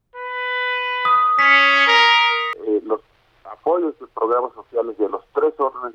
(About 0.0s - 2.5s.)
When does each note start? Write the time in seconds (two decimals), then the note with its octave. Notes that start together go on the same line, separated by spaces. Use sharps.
0.15 B4
1.05 D#6
1.39 C#4 B6 C#7
1.87 A#4